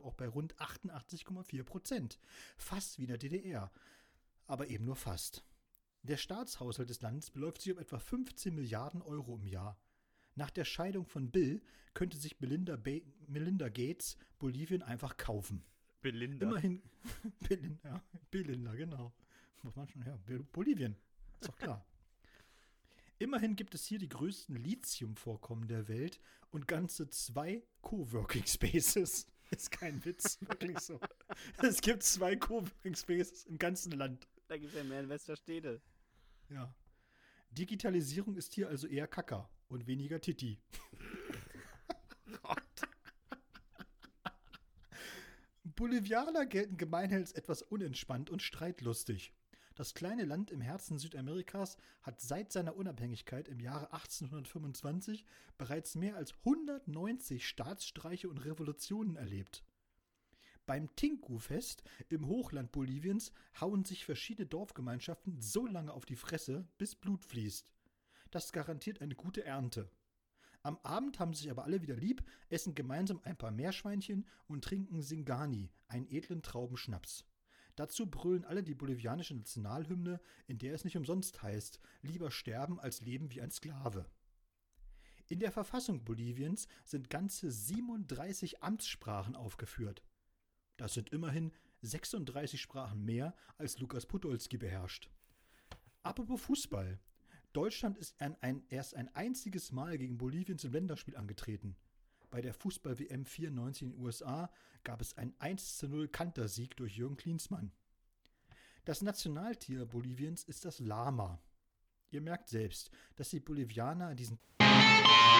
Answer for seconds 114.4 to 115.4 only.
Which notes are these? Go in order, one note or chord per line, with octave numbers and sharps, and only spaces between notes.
C3 G#3
A4
A#2 C6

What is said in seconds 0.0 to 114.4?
auch bei rund 88,4 Prozent. Fast wie in der DDR. Aber eben nur fast. Der Staatshaushalt des Landes beläuft sich um etwa 15 Milliarden Euro im Jahr. Nach der Scheidung von Bill könnte sich Belinda, ba Melinda Gates Bolivien einfach kaufen. Belinda. Immerhin. Belinda, ja, Belinda, genau. Muss man schon, Bol- Bolivien. Ist doch klar. Immerhin gibt es hier die größten Lithiumvorkommen der Welt und ganze zwei Coworking Spaces. Ist kein Witz, wirklich so. Es gibt zwei Coworking Spaces im ganzen Land. Da gibt es ja mehr in Westerstede. Ja. Digitalisierung ist hier also eher Kacker und weniger Titi. Bolivianer gelten gemeinhin als etwas unentspannt und streitlustig. Das kleine Land im Herzen Südamerikas hat seit seiner Unabhängigkeit im Jahre 1825 bereits mehr als 190 Staatsstreiche und Revolutionen erlebt. Beim Tinku-Fest im Hochland Boliviens hauen sich verschiedene Dorfgemeinschaften so lange auf die Fresse, bis Blut fließt. Das garantiert eine gute Ernte. Am Abend haben sich aber alle wieder lieb, essen gemeinsam ein paar Meerschweinchen und trinken Singani, einen edlen Traubenschnaps. Dazu brüllen alle die bolivianische Nationalhymne, in der es nicht umsonst heißt, lieber sterben als leben wie ein Sklave. In der Verfassung Boliviens sind ganze 37 Amtssprachen aufgeführt. Das sind immerhin 36 Sprachen mehr, als Lukas Podolski beherrscht. Apropos Fußball. Deutschland ist ein, ein, erst ein einziges Mal gegen Bolivien zum Länderspiel angetreten. Bei der Fußball-WM 94 in den USA gab es einen 1 zu 0 Kantersieg durch Jürgen Klinsmann. Das Nationaltier Boliviens ist das Lama. Ihr merkt selbst, dass die Bolivianer diesen